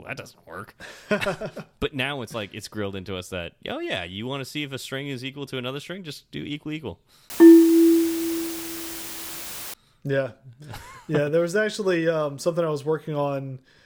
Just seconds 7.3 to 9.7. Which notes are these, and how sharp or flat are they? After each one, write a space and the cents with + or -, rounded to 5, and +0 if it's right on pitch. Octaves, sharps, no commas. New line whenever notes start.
E4 +10